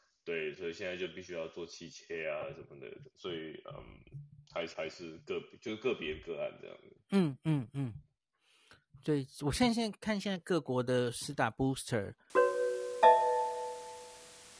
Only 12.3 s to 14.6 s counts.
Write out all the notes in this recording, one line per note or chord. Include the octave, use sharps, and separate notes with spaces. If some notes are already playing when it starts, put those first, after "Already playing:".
F#4 B4 C#5
B4 D#5 E5 A5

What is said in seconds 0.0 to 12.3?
对，所以现在就必须要做气切啊什么的，所以嗯，还还是个别，就是个别个案这样子。嗯嗯嗯，对，我现在现在看现在各国的施打 booster，